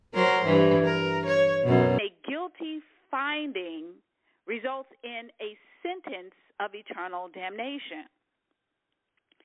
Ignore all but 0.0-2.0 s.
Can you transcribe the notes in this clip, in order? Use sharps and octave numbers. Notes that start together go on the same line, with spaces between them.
F#3 A#4 C5
G2 E3
A#4
C#5
F#2 B2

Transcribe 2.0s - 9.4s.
a guilty finding results in a sentence of eternal damnation.